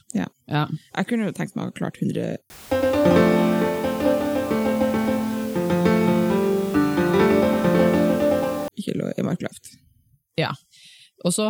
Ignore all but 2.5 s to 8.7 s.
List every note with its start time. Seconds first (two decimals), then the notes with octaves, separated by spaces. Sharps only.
2.71 C4
2.83 C4
2.93 D4
3.05 F3
3.11 C4
3.16 A3
3.61 A3
3.84 C4
4.00 D4
4.05 C4
4.21 D4
4.35 C4
4.51 A3
4.65 C4
4.81 C4
4.94 A3
5.08 C4
5.55 F3
5.70 F3
5.85 A3
6.08 F3
6.30 G3
6.74 D3
6.97 F3
7.13 G3
7.19 A3
7.30 D4
7.42 C4
7.53 C4
7.64 F3
7.75 A3
7.79 C4
7.94 D4
8.10 C4
8.20 D4
8.31 C4
8.43 C4